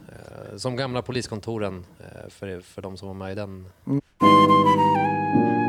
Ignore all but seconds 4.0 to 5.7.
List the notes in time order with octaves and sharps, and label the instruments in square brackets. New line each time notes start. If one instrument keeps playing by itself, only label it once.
[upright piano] G#2 D#3 G3 B3 E4 [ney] C6
[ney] C6
B5
A#5
G5
G#5
[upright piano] A#2 F#3 A#3 D4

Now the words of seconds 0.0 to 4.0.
Eh, som gamla poliskontoren eh, för, för de som var med i den Mm.